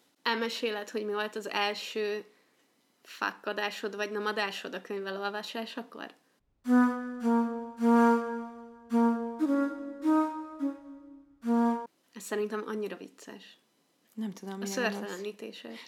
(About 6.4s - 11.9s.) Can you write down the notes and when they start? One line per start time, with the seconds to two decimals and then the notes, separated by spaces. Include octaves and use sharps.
6.66 B3
7.22 A#3
7.79 A#3
8.91 A#3
9.40 D#4
9.47 C#4
10.03 D#4
10.60 C#4
11.44 A#3